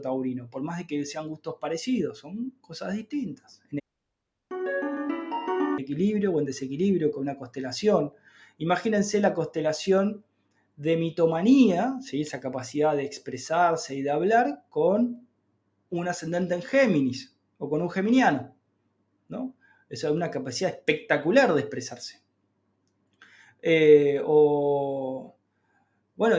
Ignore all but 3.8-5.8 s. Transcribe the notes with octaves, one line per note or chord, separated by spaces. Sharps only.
F#4
C#5
D4
D4
E4
A#5
F#4
D4